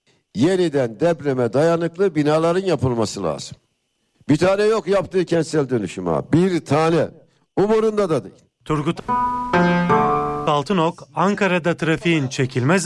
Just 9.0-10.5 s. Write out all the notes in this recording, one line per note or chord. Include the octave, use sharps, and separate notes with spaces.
B3
F3
D3 A3 D6